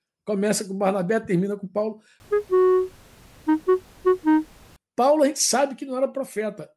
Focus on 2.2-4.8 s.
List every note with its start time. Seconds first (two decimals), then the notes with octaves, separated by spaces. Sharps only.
2.32 G#4
2.52 F#4
3.48 D#4
3.68 F#4
4.06 F#4
4.26 D#4